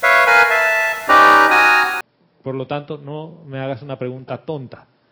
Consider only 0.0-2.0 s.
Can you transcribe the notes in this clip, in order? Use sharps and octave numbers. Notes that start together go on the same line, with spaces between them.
B4 C#5 E5 F5
A#4 B4 F5 G#5 B5
E5 A5
C#4 D#4 G4 B4 D5 A#5
F#4 G#5 A#5 D#6 F6